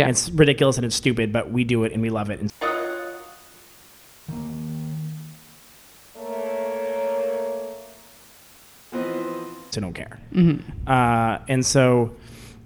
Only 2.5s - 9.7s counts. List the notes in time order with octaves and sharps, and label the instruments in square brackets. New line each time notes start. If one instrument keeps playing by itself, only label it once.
[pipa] F#3 F4 D#5 F#5
[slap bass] D#3 A#3
[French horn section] A3 A#3 C#5
[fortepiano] E3 F3 B3 C4 C5 D#5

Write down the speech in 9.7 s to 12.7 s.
so don't care. Uh, and so